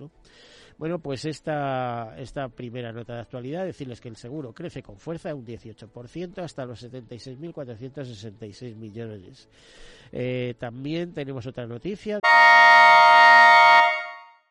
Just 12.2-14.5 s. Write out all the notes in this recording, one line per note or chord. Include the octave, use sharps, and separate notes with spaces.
D#5 F5 A#5 C#6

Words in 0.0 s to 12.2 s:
¿no? Bueno, pues esta, esta primera nota de actualidad, decirles que el seguro crece con fuerza un 18% hasta los 76.466 millones. Eh, también tenemos otra noticia